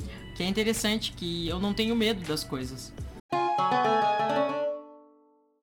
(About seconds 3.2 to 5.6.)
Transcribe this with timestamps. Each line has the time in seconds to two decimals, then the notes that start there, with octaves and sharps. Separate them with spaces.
3.32 F4 G#5
3.58 F#3
3.71 B3
3.84 A3 G#5
4.02 G#3
4.19 A3
4.29 D4
4.36 C#4
4.49 D4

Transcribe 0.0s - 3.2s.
que é interessante que eu não tenho medo das coisas,